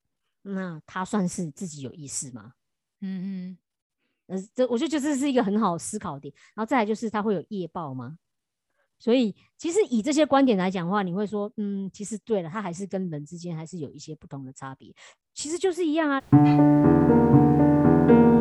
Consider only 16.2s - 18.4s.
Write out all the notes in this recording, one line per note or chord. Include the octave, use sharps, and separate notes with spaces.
D3
D4
E2
A#3
D3
D4
E2
A#3